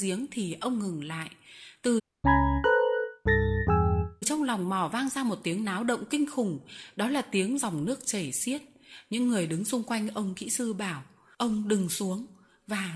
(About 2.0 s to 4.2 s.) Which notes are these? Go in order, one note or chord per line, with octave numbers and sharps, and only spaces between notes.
C#2 C#4 G#5 A#5 B5 G#6
A4 B4 C5 A#5 F#6
C2 G2 A4 A6 A#6
E2 G2 G#4 G5 G#5 E6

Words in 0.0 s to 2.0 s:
giếng thì ông ngừng lại. Từ